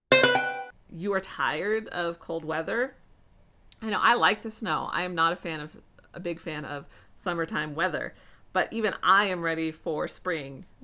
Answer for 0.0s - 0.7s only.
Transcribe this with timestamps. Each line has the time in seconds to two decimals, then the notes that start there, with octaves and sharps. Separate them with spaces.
0.12 C5
0.23 B4
0.35 G5